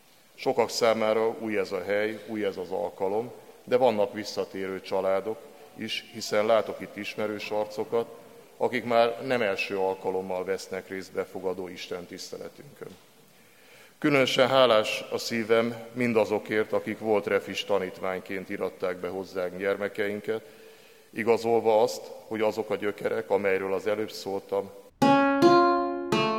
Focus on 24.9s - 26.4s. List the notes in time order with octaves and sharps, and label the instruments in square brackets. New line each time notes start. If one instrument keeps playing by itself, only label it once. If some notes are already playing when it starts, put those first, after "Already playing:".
[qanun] C#4
F4
A3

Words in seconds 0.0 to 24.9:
Sokak számára új ez a hely, új ez az alkalom, de vannak visszatérő családok is, hiszen látok itt ismerős arcokat, akik már nem első alkalommal vesznek részt befogadó Isten tiszteletünkön. Különösen hálás a szívem mindazokért, akik volt refis tanítványként iratták be hozzánk gyermekeinket, igazolva azt, hogy azok a gyökerek, amelyről az előbb szóltam,